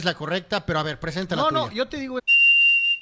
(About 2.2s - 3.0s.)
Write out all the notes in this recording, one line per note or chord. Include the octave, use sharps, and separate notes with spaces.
F7